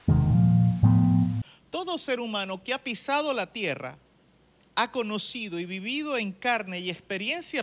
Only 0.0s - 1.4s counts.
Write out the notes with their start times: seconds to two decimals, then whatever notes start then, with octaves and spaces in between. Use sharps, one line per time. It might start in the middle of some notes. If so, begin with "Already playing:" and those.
0.08 E1 C3 D#3 G#3
0.30 A#2 F3
0.83 A2 F3 A3 B3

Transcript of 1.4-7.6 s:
todo ser humano que ha pisado la tierra ha conocido y vivido en carne y experiencia